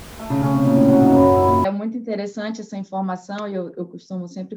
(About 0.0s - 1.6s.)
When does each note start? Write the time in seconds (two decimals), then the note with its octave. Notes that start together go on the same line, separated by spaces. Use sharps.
0.19 A3
0.30 C#3
0.41 C#3 C#4
0.54 C3
0.65 A#2 C#3
0.76 A2
0.88 F#3
1.00 G#2
1.11 F#2 B3
1.23 F#2
1.35 G#2 E4
1.46 A#2